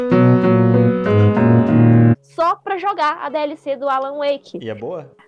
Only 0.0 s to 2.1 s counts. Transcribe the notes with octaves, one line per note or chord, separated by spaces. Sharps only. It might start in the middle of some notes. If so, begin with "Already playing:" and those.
Already playing: B3
B2 F#3
A#2 F#3
B3
G#2 G#3
F#2 A#2
A#2 D#3